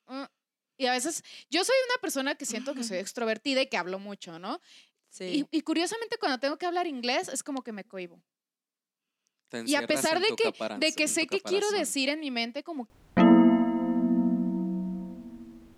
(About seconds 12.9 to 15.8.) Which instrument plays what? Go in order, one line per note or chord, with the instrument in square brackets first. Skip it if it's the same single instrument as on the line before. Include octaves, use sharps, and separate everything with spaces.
[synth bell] F#3 A#3 B3 E4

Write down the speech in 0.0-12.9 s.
Uh, y a veces, yo soy una persona que siento que soy extrovertida y que hablo mucho, ¿no? Sí. Y, y, curiosamente cuando tengo que hablar inglés es como que me cohibo y a pesar de que, de que sé que quiero decir en mi mente, como